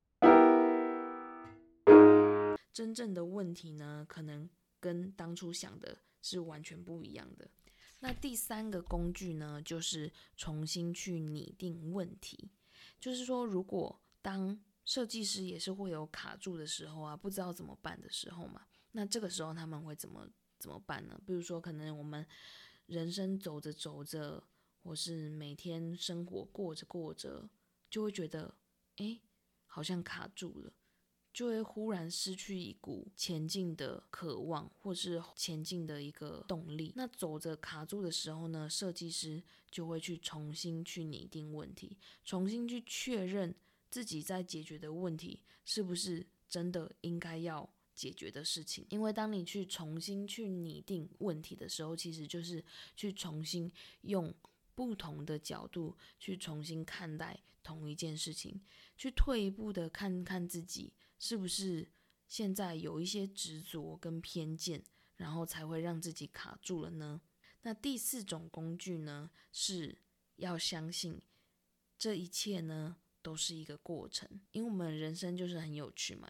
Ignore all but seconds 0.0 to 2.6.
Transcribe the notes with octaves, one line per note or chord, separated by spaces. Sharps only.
B3 E4 G4 A#4
G#2 G#3 D#4 F4